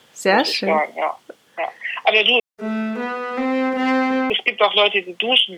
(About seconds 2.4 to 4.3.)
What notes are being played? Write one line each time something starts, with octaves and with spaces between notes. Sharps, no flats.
A3
B3
C4
C4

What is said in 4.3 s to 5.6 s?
es gibt auch Leute, die duschen